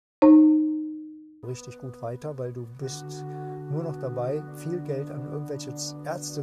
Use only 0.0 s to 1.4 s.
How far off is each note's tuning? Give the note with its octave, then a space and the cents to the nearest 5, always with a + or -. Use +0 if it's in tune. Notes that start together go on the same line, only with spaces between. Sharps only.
D#4 -15 C5 +40 A#5 -40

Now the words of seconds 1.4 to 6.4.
richtig gut weiter, weil du bist nur noch dabei, viel Geld an irgendwelche Ärzte